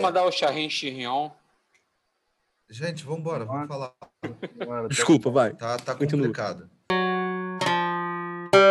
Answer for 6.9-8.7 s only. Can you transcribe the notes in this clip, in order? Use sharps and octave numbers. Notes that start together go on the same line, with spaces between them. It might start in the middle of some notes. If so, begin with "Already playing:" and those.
Already playing: F#3
F#3
F3
G3